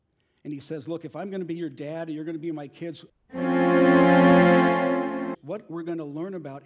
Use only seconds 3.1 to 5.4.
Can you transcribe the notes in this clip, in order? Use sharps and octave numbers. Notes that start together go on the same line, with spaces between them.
F3 A3 C4 C#4 F4 C5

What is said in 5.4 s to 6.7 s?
what we're going to learn about